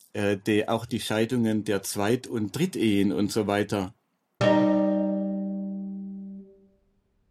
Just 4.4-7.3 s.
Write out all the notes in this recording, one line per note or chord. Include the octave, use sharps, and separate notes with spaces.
G3 D#4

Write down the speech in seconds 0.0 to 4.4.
äh, der, auch die Scheidungen der Zweit- und Drittehen und so weiter